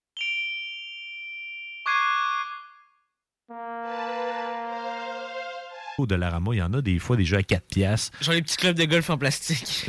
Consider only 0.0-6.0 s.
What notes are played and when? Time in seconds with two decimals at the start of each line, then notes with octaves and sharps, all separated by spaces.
0.17 D7 F7 G7
1.86 C#6 D6 F#6 G#6 C7 D#7
3.51 A#3
3.81 B4 A5
4.62 C5 F5
5.67 G#5 A5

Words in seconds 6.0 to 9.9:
au Dollarama, il y en a des fois des jeux à 4 piastres. Genre les petits clubs de golf en plastique.